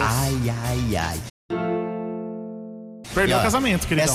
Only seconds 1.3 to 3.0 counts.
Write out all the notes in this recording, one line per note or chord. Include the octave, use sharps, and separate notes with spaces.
F3 A3